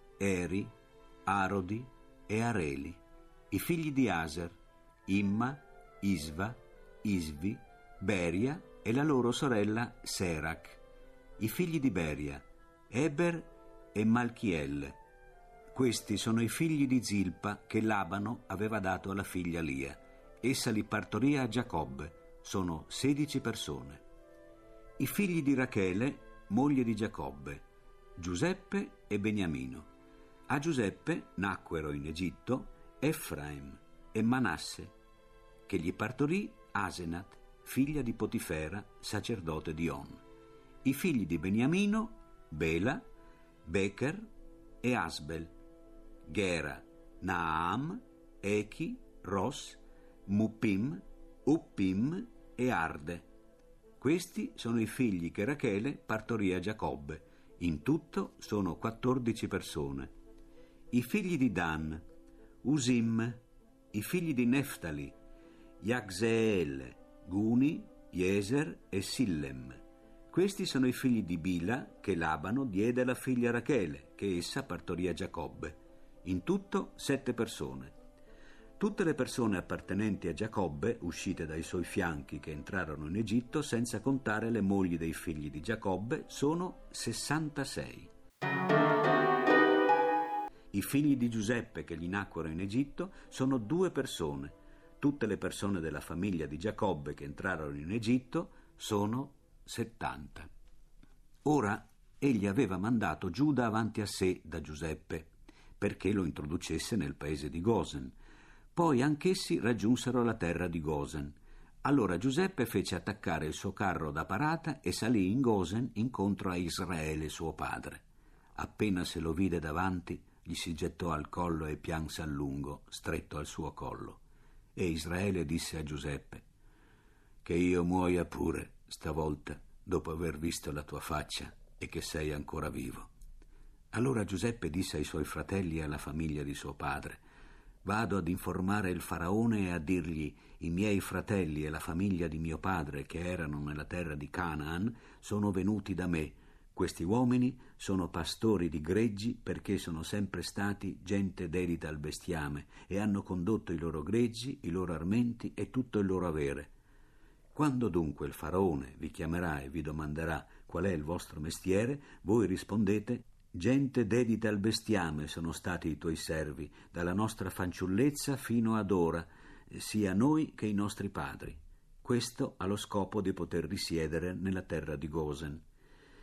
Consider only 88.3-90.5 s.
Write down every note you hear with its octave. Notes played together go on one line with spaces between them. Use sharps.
C#3 F#3
D#3 A3 A#3 D4
A3
B3 C4 F#4 G4
D#4 G4 G#4 B4
G#5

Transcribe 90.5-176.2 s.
I figli di Giuseppe che gli nacquero in Egitto sono due persone. Tutte le persone della famiglia di Giacobbe che entrarono in Egitto sono 70. Ora egli aveva mandato Giuda avanti a sé da Giuseppe, perché lo introducesse nel paese di Gosen. Poi anch'essi raggiunsero la terra di Gosen. Allora Giuseppe fece attaccare il suo carro da parata e salì in Gosen incontro a Israele suo padre. Appena se lo vide davanti, gli si gettò al collo e pianse a lungo, stretto al suo collo. E Israele disse a Giuseppe: Che io muoia pure, stavolta, dopo aver visto la tua faccia e che sei ancora vivo. Allora Giuseppe disse ai suoi fratelli e alla famiglia di suo padre: Vado ad informare il faraone e a dirgli: I miei fratelli e la famiglia di mio padre, che erano nella terra di Canaan, sono venuti da me. Questi uomini sono pastori di greggi perché sono sempre stati gente dedita al bestiame e hanno condotto i loro greggi, i loro armenti e tutto il loro avere. Quando dunque il faraone vi chiamerà e vi domanderà qual è il vostro mestiere, voi rispondete Gente dedita al bestiame sono stati i tuoi servi, dalla nostra fanciullezza fino ad ora, sia noi che i nostri padri. Questo allo scopo di poter risiedere nella terra di Gosen.